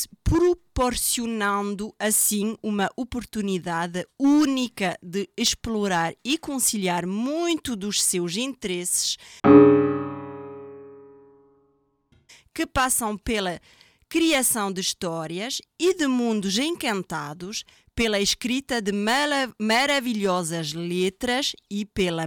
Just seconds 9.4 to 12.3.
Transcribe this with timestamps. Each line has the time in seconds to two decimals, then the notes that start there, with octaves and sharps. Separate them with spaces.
9.44 G2 C#3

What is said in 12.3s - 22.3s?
que passam pela criação de histórias e de mundos encantados, pela escrita de mara- maravilhosas letras e pela